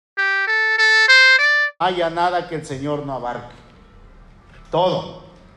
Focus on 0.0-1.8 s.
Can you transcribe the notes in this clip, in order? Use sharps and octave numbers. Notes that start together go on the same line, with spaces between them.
G4
A4
A4
C5
D5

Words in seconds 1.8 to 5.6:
haya nada que el Señor no abarque. Todo.